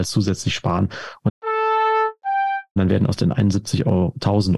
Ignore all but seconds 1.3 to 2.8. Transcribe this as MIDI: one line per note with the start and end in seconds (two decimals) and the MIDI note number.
1.44 2.07 69
2.25 2.58 79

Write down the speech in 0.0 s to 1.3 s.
zusätzlich sparen und